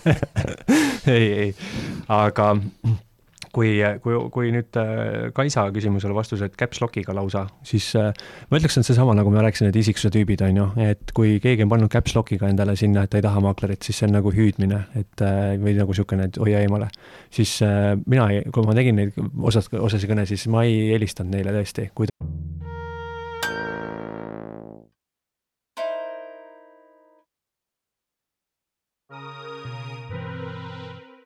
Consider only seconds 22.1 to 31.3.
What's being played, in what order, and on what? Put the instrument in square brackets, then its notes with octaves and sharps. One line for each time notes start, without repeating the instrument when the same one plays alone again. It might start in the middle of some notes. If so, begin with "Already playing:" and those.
[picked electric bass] E2 D3 E3
[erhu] A#4
[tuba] A1 [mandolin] G6
[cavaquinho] D#4 E4 A#4 C5
[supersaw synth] C#3 A#4 D#6
[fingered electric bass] B2
[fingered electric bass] G2 B2 E3 [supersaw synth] C4 A#4 B4